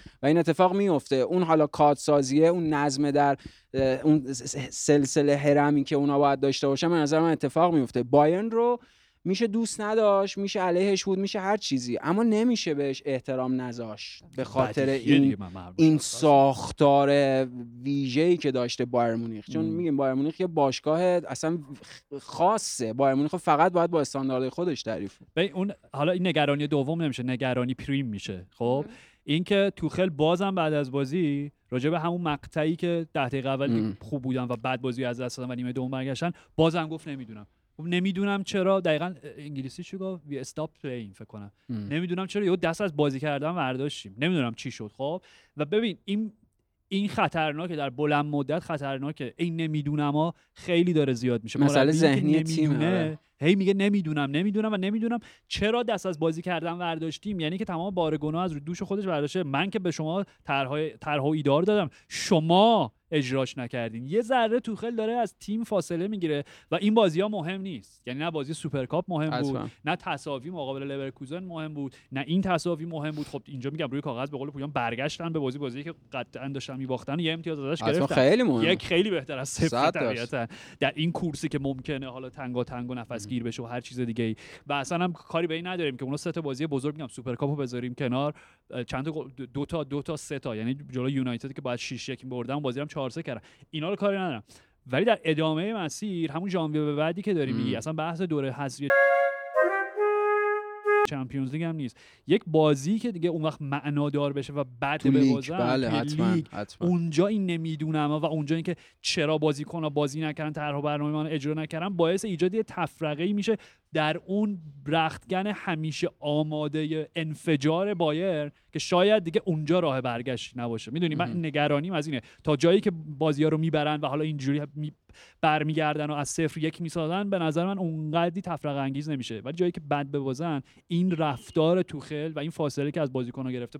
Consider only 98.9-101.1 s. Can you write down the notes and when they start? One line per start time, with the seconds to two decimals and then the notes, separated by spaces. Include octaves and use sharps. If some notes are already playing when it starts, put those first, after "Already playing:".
Already playing: C#5 F5
99.54 C5 D#5
99.63 F4
99.68 G4
99.97 G#4
100.85 G#4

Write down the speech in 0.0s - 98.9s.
و این اتفاق میفته اون حالا کادسازیه اون نظم در اون سلسله هرمی که اونا باید داشته باشن به نظر من اتفاق میفته بایرن رو میشه دوست نداشت میشه علیهش بود میشه هر چیزی. اما نمیشه بهش احترام نذاشت. به خاطر این این. ساختار ویژه‌ای که داشته بایر مونیخ. چون. میگیم بایر مونیخ یه باشگاه اصلا خاصه. بایر مونیخ فقط باید با استانداردهای خودش تعریف اون حالا این نگرانی دوم نمیشه نگرانی پریم میشه. خب؟ اینکه توخل بازم بعد از بازی راجع به همون مقطعی که ده دقیقه اول. خوب بودن و بعد بازی از دست دادن و نیمه دوم برگشتن بازم گفت نمی‌دونم. نمی‌دونم چرا دقیقا انگلیسی چی گفت؟ we stopped playing فکر کنم. ام. نمی‌دونم چرا یهو دست از بازی کردن برداشتیم نمی‌دونم چی شد خب؟ و ببین این این خطرناکه در بلند مدت خطرناکه این نمی‌دونم ها خیلی داره زیاد میشه. مسئله ذهنی تیمه،. هی میگه نمی‌دونم نمی‌دونم و نمی‌دونم. چرا دست از بازی کردن برداشتیم یعنی که تمام بار گناه از روی دوش خودش برداشته من که به شما طرحهای طرح و ایده دادم. شما اجراش نکردین. یه ذره توخل داره از تیم فاصله می‌گیره و این بازی ها مهم نیست. یعنی نه بازی سوپرکاپ مهم. بود نه تساوی مقابل لورکوزن مهم بود نه این تساوی مهم بود. خب اینجا میگم روی کاغذ به قول پویان برگشتن به بازی بازی که قطعا داشتن میباختن یه امتیاز ازش گرفتن. خیلی مهمه یک خیلی بهتر از صفر. طبیعتا. در این کورسی که ممکنه حالا تنگا تنگ و نفس گیر بشه و هر چیز دیگه ای. و اصلا هم کاری به این نداریم که اونا سه تا بازی بزرگ میگم سوپرکاپو بذاریم کنار. چند تا دو تا دو تا سه تا یعنی جلو یونایتد که باید 6 1 بردن بازی هم 4 3 کردن. اینا رو کاری ندارم. ولی در ادامه مسیر همون ژانویه به بعدی که داری میگی اصلا بحث دوره حذفی